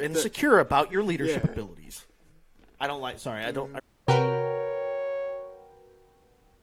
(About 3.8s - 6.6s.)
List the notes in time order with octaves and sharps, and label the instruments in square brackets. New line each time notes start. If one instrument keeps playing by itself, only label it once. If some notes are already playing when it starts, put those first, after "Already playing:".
[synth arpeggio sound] C3 [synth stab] F#4 B4 G5 [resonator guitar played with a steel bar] A#4 [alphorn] C#5